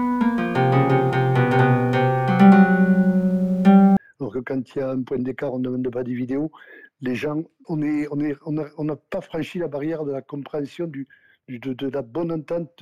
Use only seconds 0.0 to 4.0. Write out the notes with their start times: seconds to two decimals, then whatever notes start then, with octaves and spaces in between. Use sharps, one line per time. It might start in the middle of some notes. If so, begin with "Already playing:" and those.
Already playing: B3
0.21 A#3
0.38 F3
0.55 C3
0.72 C#3
0.89 C3
1.13 C3
1.35 B2
1.51 C3
1.59 B2
1.93 C3
2.28 F#3
2.39 G3
2.52 F#3
3.65 G3